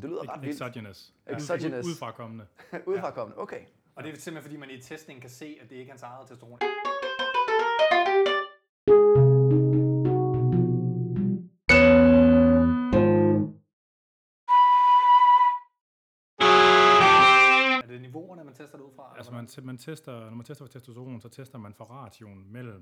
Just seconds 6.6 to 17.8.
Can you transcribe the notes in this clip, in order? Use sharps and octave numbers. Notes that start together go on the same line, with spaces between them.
G#4
C#5
C5
C5
B4
A4
A#4
D#5
F4
G4
D5
G#4
C3
D#4
D#4
F#4
B2
F3
G3
E2 B3 C#4 F#6 C#7 E7
G#2 D#3 F3
B5
F#3 E4 F4 G#4
F2 D4 G4
C4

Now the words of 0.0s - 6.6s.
Det lyder ret vildt. Exogenous. Exogenous. Udfrakommende. Udfrakommende, okay. Og det er simpelthen fordi, man i testningen kan se, at det ikke er hans eget testosteron.